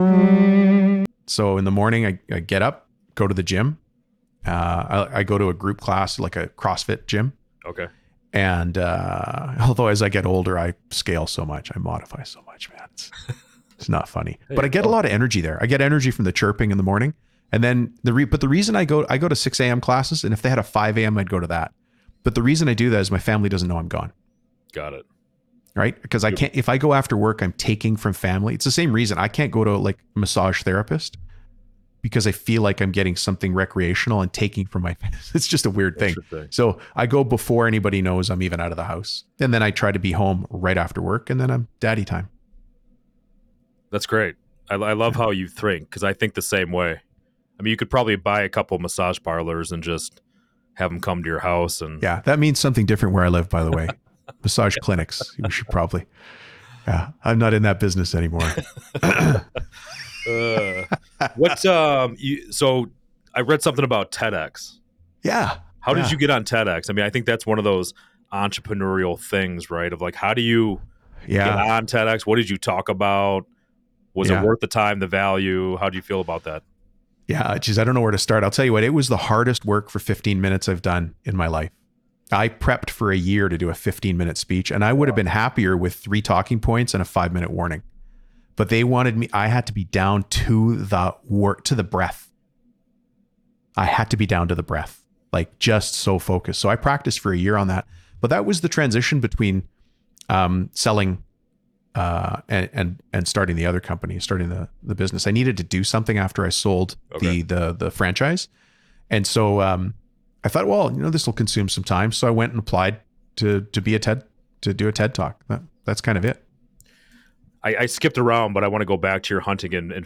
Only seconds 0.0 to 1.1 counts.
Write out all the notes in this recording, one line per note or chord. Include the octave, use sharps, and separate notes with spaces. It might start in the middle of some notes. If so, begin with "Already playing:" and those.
Already playing: F#3
G3